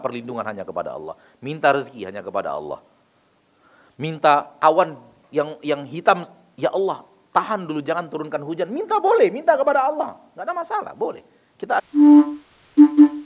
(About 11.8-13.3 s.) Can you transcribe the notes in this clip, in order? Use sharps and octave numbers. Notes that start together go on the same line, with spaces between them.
D4
D4
D4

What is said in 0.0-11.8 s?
perlindungan hanya kepada Allah. Minta rezeki hanya kepada Allah. Minta awan yang yang hitam, ya Allah, tahan dulu jangan turunkan hujan. Minta boleh, minta kepada Allah. Nggak ada masalah, boleh. Kita